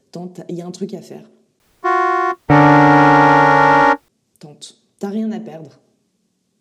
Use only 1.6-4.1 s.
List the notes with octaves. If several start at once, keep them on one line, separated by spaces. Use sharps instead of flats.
F4 F#4
D3 C#4 D4 A#4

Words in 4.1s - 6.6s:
Tente. T'as rien à perdre.